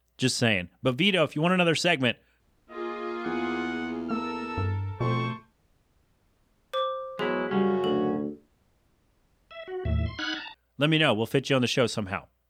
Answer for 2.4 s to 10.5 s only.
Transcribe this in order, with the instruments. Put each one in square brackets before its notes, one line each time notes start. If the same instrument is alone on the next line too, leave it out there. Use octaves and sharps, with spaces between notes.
[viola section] A#3 F4 G#4 [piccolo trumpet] D#5
[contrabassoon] E2 [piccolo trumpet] F#5
[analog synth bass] A#3 [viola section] A4 A#4 [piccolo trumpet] E6
[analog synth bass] G2
[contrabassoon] F2 [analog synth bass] B2 [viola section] A3 C5 [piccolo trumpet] C#6
[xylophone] C5 D6
[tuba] E2 [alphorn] F#3 [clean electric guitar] G#3 E4 [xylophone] G#4
[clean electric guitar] F#2 C#3 C#4 [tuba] G3 [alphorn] F#4
[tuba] D2 [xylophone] A4
[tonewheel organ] E5
F#4
D#2 A2 E5
C6
D#4 F#5 B5 F6 F#6 G#6
A5 A#5